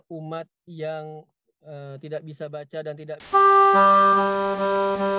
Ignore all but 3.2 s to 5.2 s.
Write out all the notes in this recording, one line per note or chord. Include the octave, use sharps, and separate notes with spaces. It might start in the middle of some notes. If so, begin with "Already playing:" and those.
G4
G3
G3
G3
G3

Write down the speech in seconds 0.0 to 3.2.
umat yang uh, tidak bisa baca dan tidak